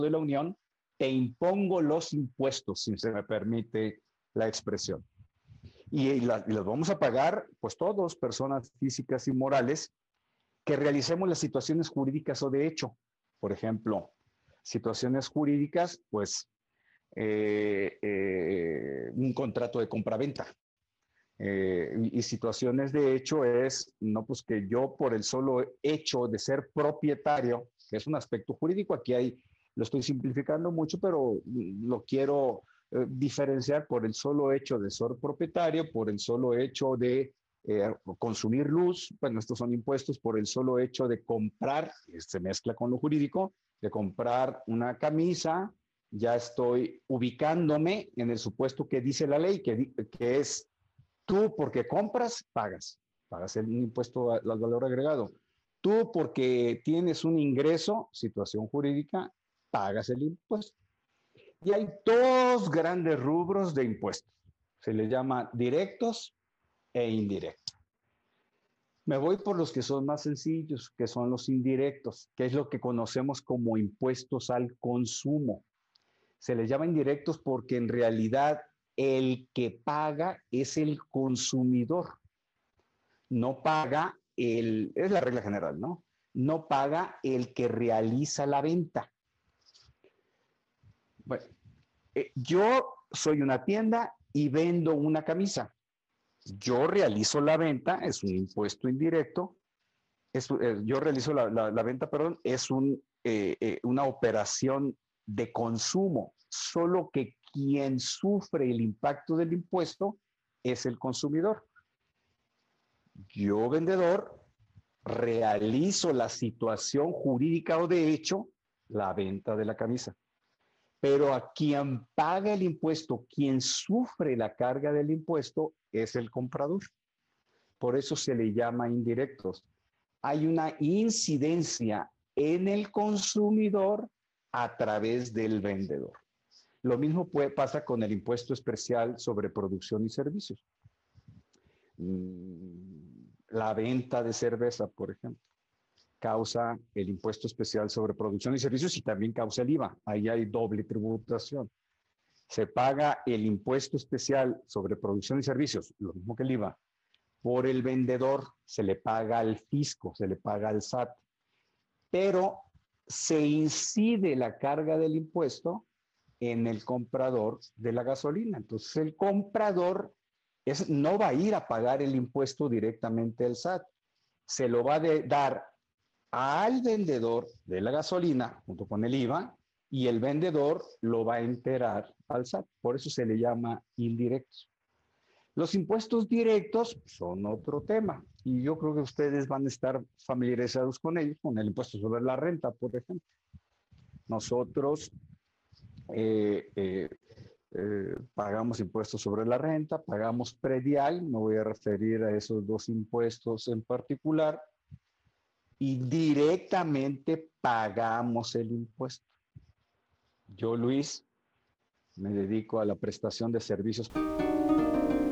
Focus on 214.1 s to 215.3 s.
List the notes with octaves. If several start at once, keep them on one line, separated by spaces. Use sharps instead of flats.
D#4 G4
D4 F#4
D#4
A#3 D4
C4
C4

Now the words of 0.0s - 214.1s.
de la Unión, te impongo los impuestos, si se me permite la expresión. Y, los vamos a pagar, pues todos, personas físicas y morales, que realicemos las situaciones jurídicas o de hecho. Por ejemplo, Situaciones jurídicas, pues eh, eh, un contrato de compraventa. Eh, y, situaciones de hecho es, no, pues que yo por el solo hecho de ser propietario, que es un aspecto jurídico, aquí hay, lo estoy simplificando mucho, pero lo quiero diferenciar por el solo hecho de ser propietario, por el solo hecho de consumir luz, bueno, estos son impuestos por el solo hecho de comprar, se mezcla con lo jurídico, de comprar una camisa, ya estoy ubicándome en el supuesto que dice la ley, que, que es tú porque compras, pagas, pagas el impuesto al valor agregado. Tú porque tienes un ingreso, situación jurídica, pagas el impuesto. Y hay dos grandes rubros de impuestos. Se les llama directos e indirectos. Me voy por los que son más sencillos, que son los indirectos, que es lo que conocemos como impuestos al consumo. Se les llama indirectos porque en realidad el que paga es el consumidor. No paga el, es la regla general, ¿no? No paga el que realiza la venta. Bueno, eh, yo soy una tienda y vendo una camisa. Yo realizo la venta, es un impuesto indirecto. Eh, yo realizo la, venta, perdón, es eh, una operación de consumo, solo que quien sufre el impacto del impuesto es el consumidor. Yo, vendedor, realizo la situación jurídica o de hecho, la venta de la camisa. Pero a quien paga el impuesto, quien sufre la carga del impuesto, es el comprador. Por eso se le llama indirectos. Hay una incidencia en el consumidor a través del vendedor. Lo mismo puede, pasa con el impuesto especial sobre producción y servicios. Mm, la venta de cerveza, por ejemplo, causa el impuesto especial sobre producción y servicios y también causa el IVA. Ahí hay doble tributación. Se paga el impuesto especial sobre producción y servicios, lo mismo que el IVA. Por el vendedor se le paga al fisco, se le paga al SAT. Pero se incide la carga del impuesto en el comprador de la gasolina. Entonces el comprador es, no va a ir a pagar el impuesto directamente al SAT, se lo va a dar al vendedor de la gasolina junto con el IVA y el vendedor lo va a enterar al SAT. Por eso se le llama indirectos. Los impuestos directos son otro tema y yo creo que ustedes van a estar familiarizados con ellos, con el impuesto sobre la renta, por ejemplo. Nosotros eh, eh, eh, pagamos impuestos sobre la renta, pagamos predial, me voy a referir a esos dos impuestos en particular, y directamente pagamos el impuesto. Yo, Luis, me dedico a la prestación de servicios